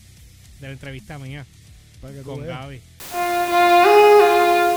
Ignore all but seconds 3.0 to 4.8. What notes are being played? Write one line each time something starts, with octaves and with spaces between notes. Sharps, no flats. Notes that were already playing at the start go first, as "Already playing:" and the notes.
F4
F4
G#4
F4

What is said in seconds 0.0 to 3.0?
de la entrevista mía Para que tú con veas. Gaby.